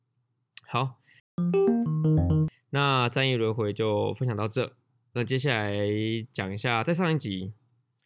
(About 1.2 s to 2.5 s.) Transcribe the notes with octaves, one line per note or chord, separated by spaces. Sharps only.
F3
G4
A#3
D#3
D#3
F2
D#3